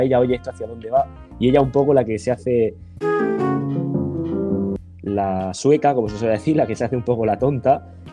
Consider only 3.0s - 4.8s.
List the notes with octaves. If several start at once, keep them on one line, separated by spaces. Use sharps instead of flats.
E3 G#4
A3 G4
C#3 F#4
C#3
F3
F2
E3
G3
G2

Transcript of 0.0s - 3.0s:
a ella, oye, esto hacia dónde va, y ella un poco la que se hace